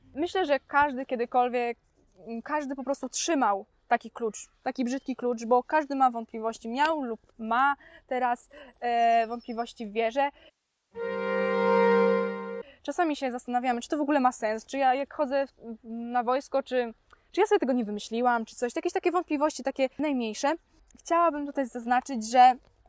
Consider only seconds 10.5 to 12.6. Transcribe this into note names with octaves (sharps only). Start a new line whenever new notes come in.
G3 A#4 C5